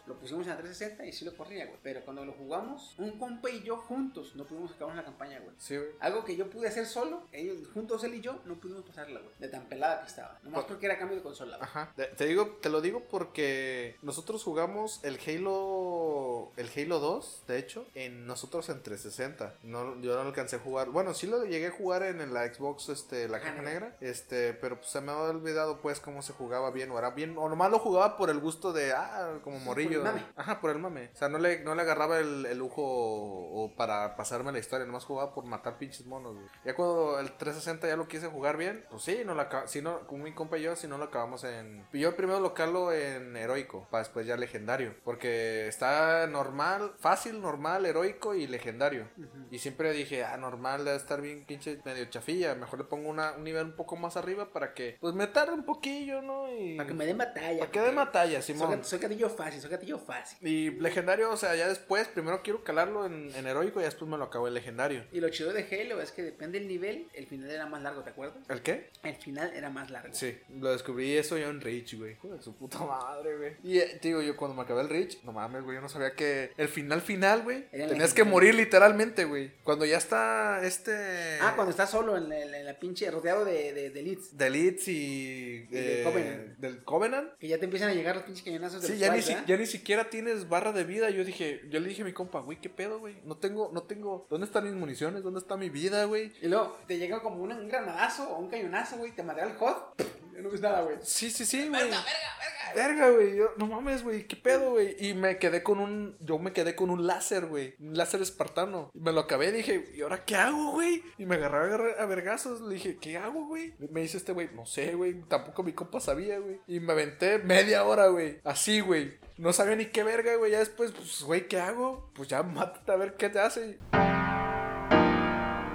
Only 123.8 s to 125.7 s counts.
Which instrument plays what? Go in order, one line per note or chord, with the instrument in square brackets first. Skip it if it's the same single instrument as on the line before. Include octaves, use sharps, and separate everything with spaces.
[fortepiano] F2 C3 G3
G2 F3 A#3 D#4